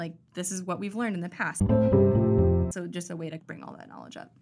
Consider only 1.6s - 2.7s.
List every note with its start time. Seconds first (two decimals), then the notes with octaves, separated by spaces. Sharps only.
1.61 G2
1.69 A2 C4
1.92 G2 C3
2.15 A2 F3
2.38 F2 F3